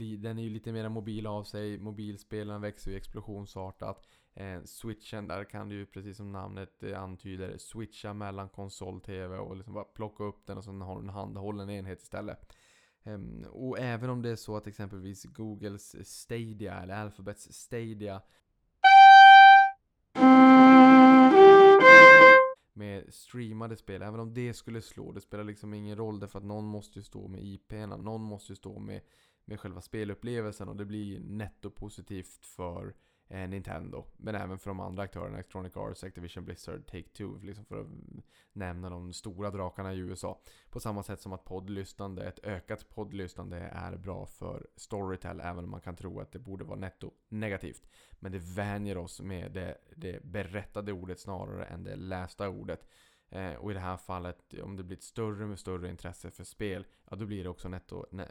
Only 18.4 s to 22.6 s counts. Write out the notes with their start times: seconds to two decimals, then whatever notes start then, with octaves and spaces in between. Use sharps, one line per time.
18.85 G5
20.19 C4
21.34 G4
21.82 C5